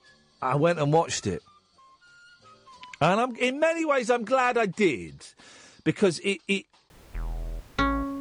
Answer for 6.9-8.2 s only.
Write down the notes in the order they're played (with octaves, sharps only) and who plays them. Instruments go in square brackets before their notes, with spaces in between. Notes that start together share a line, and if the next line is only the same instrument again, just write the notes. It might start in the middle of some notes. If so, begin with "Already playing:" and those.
[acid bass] E1
[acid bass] A1 [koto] C#4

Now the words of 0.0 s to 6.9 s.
I went and watched it. And I'm, in many ways, I'm glad I did, because it, it,